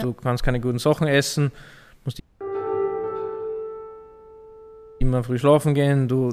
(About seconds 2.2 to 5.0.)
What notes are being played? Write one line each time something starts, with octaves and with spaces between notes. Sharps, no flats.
G4
A4
G4
A4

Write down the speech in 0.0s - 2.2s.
du kannst keine guten Sachen essen, musst